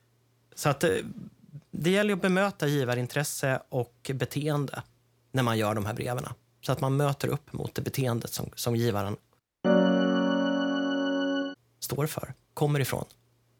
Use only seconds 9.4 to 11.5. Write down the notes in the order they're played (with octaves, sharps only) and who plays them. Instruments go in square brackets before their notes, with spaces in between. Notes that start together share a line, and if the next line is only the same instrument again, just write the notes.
[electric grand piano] F#3 A#3 D5 [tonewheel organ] C#4 F#6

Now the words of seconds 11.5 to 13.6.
står för, kommer ifrån.